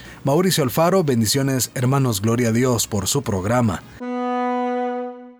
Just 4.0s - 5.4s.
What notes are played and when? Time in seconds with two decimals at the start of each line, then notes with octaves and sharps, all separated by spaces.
4.01 B3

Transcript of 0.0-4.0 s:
Mauricio Alfaro, bendiciones hermanos, gloria a Dios por su programa.